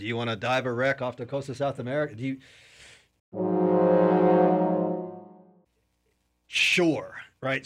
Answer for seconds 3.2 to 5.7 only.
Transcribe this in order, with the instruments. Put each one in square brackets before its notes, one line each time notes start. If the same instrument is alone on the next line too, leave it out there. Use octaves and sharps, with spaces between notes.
[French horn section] G#2 F3 F#3